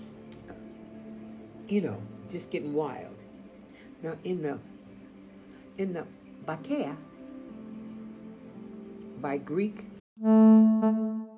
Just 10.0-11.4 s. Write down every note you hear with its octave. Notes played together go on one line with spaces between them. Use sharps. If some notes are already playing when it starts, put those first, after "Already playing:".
A3
A3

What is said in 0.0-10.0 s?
uh, you know, just getting wild. Now, in the in the Bacchaea by Greek